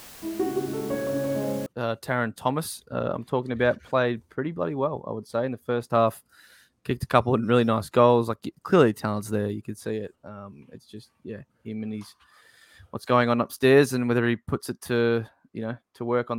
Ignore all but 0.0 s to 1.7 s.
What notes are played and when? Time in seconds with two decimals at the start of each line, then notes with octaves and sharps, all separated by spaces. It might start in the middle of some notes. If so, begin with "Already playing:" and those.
0.22 G#3 E4
0.39 F#4
0.45 C#3
0.56 F#4
0.67 G#3
0.73 A4
0.90 C#3 C#5
1.07 C#5
1.12 C#3
1.24 C#5
1.35 G#3
1.40 C5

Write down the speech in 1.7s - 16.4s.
Uh, Tarryn Thomas, uh, I'm talking about, played pretty bloody well, I would say, in the first half. Kicked a couple of really nice goals. Like clearly, talent's there. You can see it. Um, it's just yeah, him and his what's going on upstairs, and whether he puts it to you know to work on